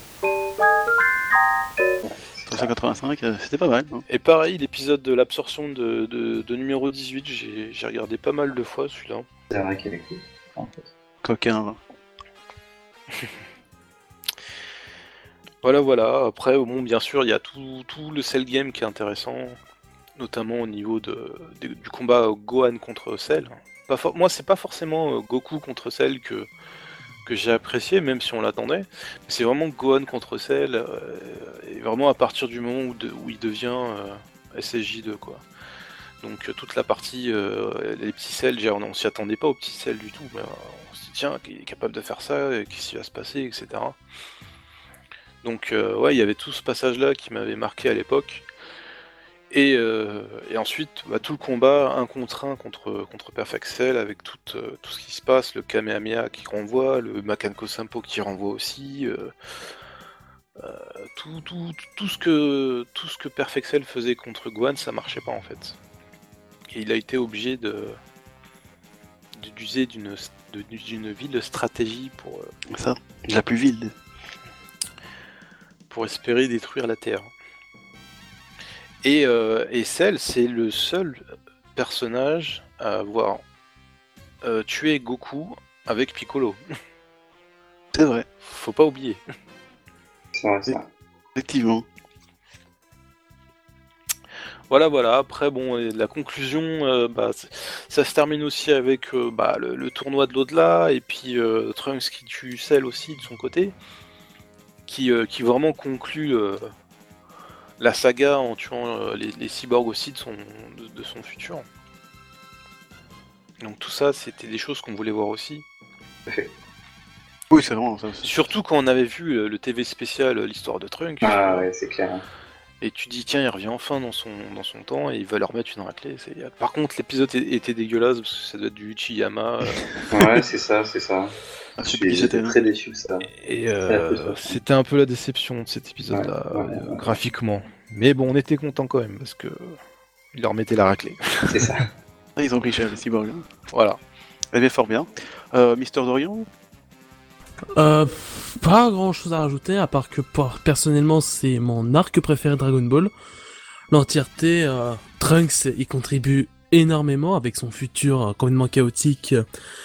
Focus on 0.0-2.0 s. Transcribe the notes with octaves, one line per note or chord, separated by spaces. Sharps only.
G4 D5 A5 D#7
A4 D#5 G#5 D#6 G#6
A#4 F6
C6 F#6 G6 A6 C7
G5 A#5 C6 D#6 G#6 A#6
F#4 A#4 C#5 D5 A6 D#7